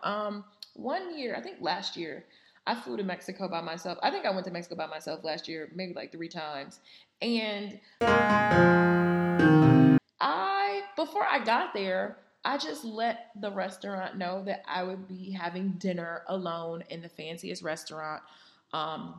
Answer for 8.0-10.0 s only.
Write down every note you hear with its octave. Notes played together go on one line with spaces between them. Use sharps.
A#3
G#3
G#3
F3
D#3
C3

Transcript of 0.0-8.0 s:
Um, one year, I think last year, I flew to Mexico by myself. I think I went to Mexico by myself last year, maybe like three times. And